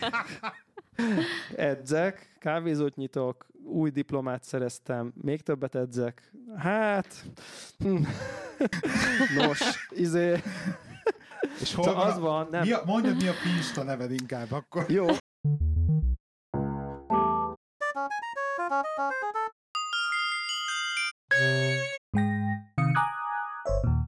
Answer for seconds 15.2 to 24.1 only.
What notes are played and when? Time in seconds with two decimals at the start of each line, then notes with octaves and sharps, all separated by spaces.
15.44 D3
15.60 D#2
15.76 E2
15.88 D#3
16.02 B1
16.54 C#2
17.10 E2 G3 A3 A5 D6
17.81 D5
17.96 C#4
18.10 G#5
18.22 A#5
18.36 C#5
18.58 F4
18.70 C#4
18.84 D#5
18.98 C#4
19.10 C5
19.22 G#4
19.34 A4
19.75 D#6
19.93 F6
20.12 C7
20.32 C7
20.49 F#7
20.68 G6
20.97 D7
21.31 C3 C#5 G#6 C#7
22.14 G#2 G#3 G5 A#6
22.78 C3 D#3 F5 D#6 C#7
22.95 G#5 A#5 D6 D#6 F#6 G#6
23.66 G1 C5 C#5 E5
23.84 D#2 A#2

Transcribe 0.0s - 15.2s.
edzek, kávézót nyitok, új diplomát szereztem, még többet edzek. Hát, hm. nos, izé, és hol van, az van, nem. Mi a, mondjad, mi a Insta neved inkább akkor. Jó,